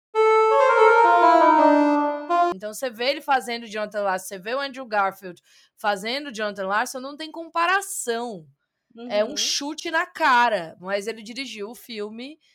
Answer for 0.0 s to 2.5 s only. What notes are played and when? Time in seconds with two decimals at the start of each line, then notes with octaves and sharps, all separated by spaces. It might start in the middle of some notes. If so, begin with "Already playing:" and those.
0.15 A4
0.51 C#5
0.60 C5
0.69 A#4
0.78 A4
0.86 A#4
1.04 F4
1.22 E4
1.40 D#4
1.57 D4
2.29 F4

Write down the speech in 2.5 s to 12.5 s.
Então você vê ele fazendo o Jonathan Larson, você vê o Andrew Garfield fazendo o Jonathan Larson, não tem comparação. Uhum. É um chute na cara. Mas ele dirigiu o filme